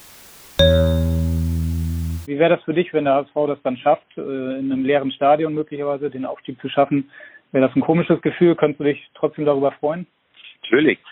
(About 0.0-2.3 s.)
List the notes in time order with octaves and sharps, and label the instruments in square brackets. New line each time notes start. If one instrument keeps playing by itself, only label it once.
[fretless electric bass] E2 [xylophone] C#5